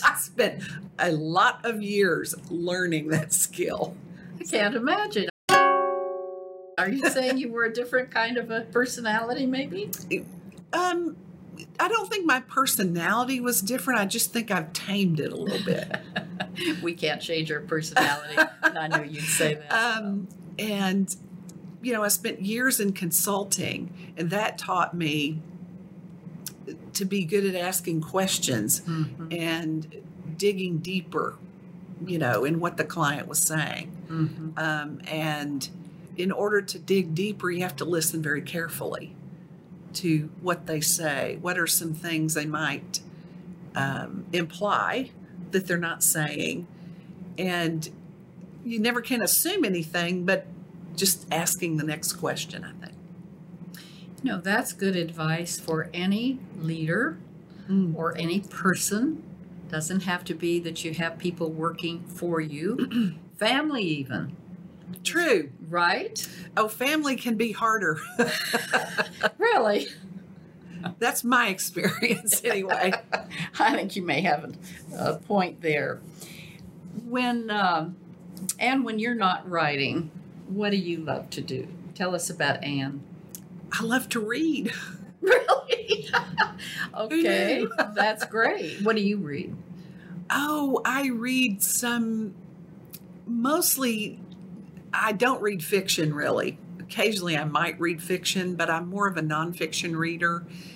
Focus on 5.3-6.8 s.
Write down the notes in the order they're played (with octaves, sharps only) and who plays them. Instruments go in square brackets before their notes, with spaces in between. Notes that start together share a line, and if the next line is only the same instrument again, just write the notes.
[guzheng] F#4 G4 C#5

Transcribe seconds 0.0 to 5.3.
I spent a lot of years learning that skill. I can't imagine.